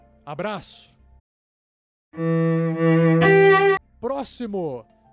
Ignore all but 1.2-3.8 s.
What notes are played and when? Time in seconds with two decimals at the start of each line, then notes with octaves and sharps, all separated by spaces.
2.16 E3
2.77 E3
3.21 G4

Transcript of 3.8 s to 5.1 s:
Próximo!